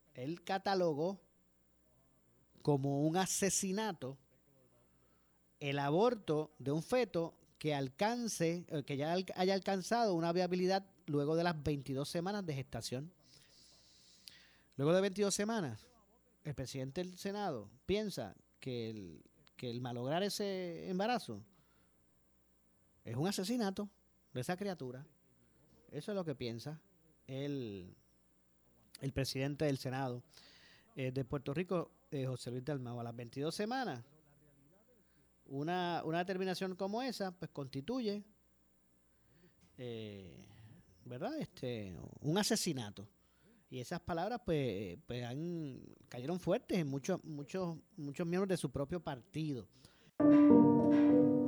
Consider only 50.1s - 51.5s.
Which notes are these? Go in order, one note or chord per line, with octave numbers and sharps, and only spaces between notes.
D4
A#3
D4
B3